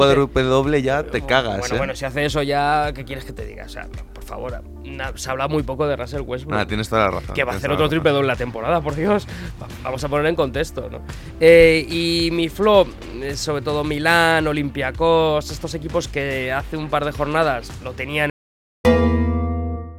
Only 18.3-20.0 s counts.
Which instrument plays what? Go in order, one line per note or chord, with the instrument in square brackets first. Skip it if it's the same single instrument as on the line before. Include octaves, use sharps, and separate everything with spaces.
[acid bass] E2 [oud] A#3 B4